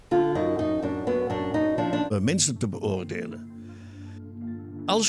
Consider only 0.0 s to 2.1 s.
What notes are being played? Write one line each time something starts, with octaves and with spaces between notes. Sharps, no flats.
D3 F4
F#2 D#4
F#2 D#4
F#2 D4
F#2 B3
F#2 D4
F#2 D#4
F3 D4
D4